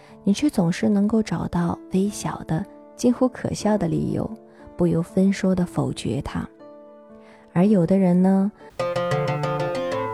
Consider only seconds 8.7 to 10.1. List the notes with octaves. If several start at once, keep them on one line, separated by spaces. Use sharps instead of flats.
F3
F3
D3
D3
F3
F3
C4
A2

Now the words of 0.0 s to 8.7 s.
你却总是能够找到微小的、近乎可笑的理由，不由分说的否决他。而有的人呢，